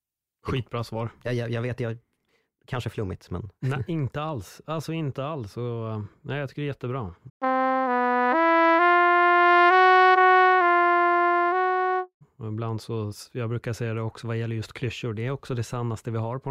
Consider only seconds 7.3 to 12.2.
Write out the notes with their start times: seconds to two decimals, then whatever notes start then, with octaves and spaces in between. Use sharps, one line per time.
7.43 C4
7.87 B3
8.34 E4
8.79 F4
9.70 F#4
10.16 F#4
10.61 F4
11.52 F#4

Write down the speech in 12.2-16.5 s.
Och ibland så, jag brukar säga det också vad gäller just klyschor, det är också det sannaste vi har på